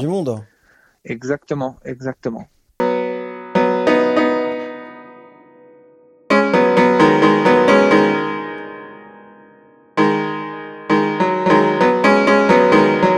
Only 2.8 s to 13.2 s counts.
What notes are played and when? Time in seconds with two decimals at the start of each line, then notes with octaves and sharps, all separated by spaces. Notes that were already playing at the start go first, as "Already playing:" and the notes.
Already playing: F#3 B3
3.55 F#3 B3
3.87 B3 D#4
4.17 B3 D#4
6.30 G#3 C#4
6.53 F#3 B3
6.77 F#3 B3
6.99 D#3 G#3
7.22 D#3 G#3
7.45 F#3 B3
7.68 G#3 C#4
7.91 D#3 G#3
9.97 D#3 G#3
10.90 D#3 G#3
11.20 F#3
11.46 F#3
11.50 D#3 G#3
11.81 F#3 B3
12.04 G#3 C#4
12.27 G#3 C#4
12.49 F#3 B3
12.72 D#3 G#3
13.03 F#3